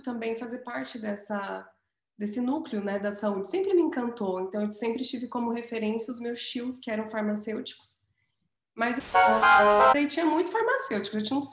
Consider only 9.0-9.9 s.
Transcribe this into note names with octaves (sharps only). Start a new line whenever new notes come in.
A#4 C#5 F#5
A3
G5 G#5 C6 D#6 F6 F#6
G#3 D#5
A#4 C5 E5 G5